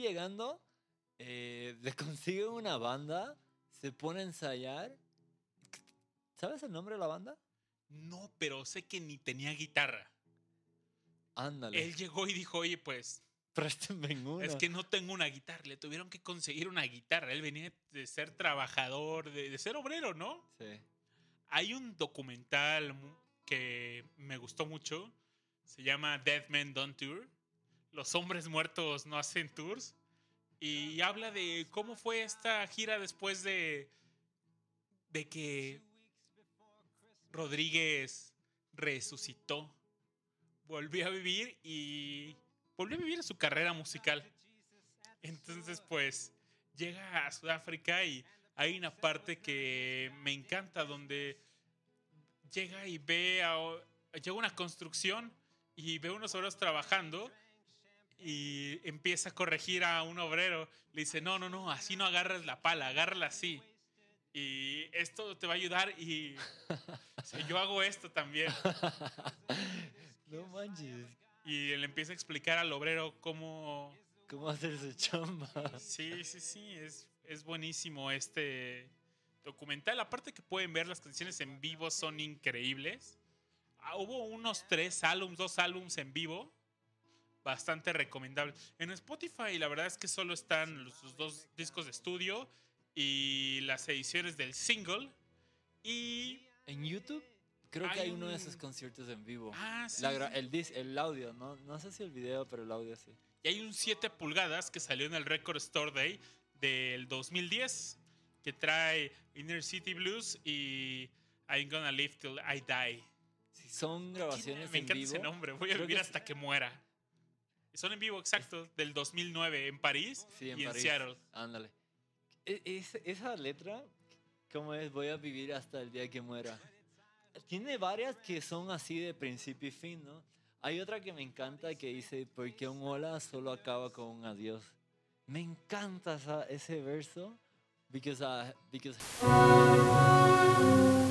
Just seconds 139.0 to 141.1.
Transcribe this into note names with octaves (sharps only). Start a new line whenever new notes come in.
A#1 C#3 B3 F#4
A#2 C#3 F#4
G2 C4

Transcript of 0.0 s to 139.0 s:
llegando, eh, le consigue una banda, se pone a ensayar. ¿Sabes el nombre de la banda? No, pero sé que ni tenía guitarra. Ándale. Él llegó y dijo, oye, pues, Préstame una. es que no tengo una guitarra. Le tuvieron que conseguir una guitarra. Él venía de ser trabajador, de, de ser obrero, ¿no? Sí. Hay un documental que me gustó mucho. Se llama Dead Men Don't Tour. Los hombres muertos no hacen tours. Y habla de cómo fue esta gira después de, de que Rodríguez resucitó. Volvió a vivir y volvió a vivir su carrera musical. Entonces, pues, llega a Sudáfrica y hay una parte que me encanta donde llega y ve a, llega una construcción y ve unos obreros trabajando y empieza a corregir a un obrero. Le dice, no, no, no, así no agarras la pala, agárrala así. Y esto te va a ayudar y yo hago esto también. No manches. Y le empieza a explicar al obrero cómo... ¿Cómo hacer su chamba? Sí, sí, sí, es, es buenísimo este documental. Aparte que pueden ver las canciones en vivo, son increíbles. Ah, hubo unos tres álbums, dos álbums en vivo. Bastante recomendable. En Spotify la verdad es que solo están los, sus dos discos de estudio y las ediciones del single. Y... En YouTube creo que Hay uno de esos conciertos en vivo. Ah, sí. La el, audio, ¿no? No sé si el video, pero el audio sí. Y hay un 7 pulgadas que salió en el Record Store Day del 2010 que trae Inner City Blues y I'm Gonna Live Till I Die. Son grabaciones Me en encanta vivo. ese nombre, voy a creo vivir que hasta que muera. Son en vivo, exacto, del 2009 en París Sí, en y en París. Seattle. Ándale. E- es- esa letra, ¿cómo es? Voy a vivir hasta el día que muera. Tiene varias que son así de principio y fin, ¿no? Hay otra que me encanta que dice, porque un hola solo acaba con un adiós. Me encanta esa- ese verso. Because, uh, because